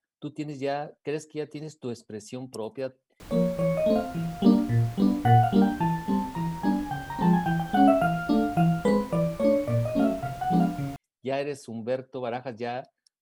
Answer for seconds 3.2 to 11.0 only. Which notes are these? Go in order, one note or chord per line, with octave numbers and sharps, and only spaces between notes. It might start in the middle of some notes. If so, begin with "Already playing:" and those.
F3 A#3 C#5
E3 C#5
D#5
A3 C4
F5
E3
G3 A#3 D4
A#2
G3 B3 D4
A#2 F#5
F5
G3 A#3 D4
G5
E3 A5
G3 C4
E3 A#5
G3 B3 D4 G#5
C#3 G5
A#5
F3 G#3 C4 A5
G#5
E3 G5
G5
G#3 C#4 F#5
E5
E3 F5
A3 D4
E3 F5
G#3 C4 B4
E3 D5
A3 D4 C#5
A#2 D5
D#5
F#3 A3 C#4 F5
E5
C3 F5
F#5
F3 G#3 B3 D4
F5
C#3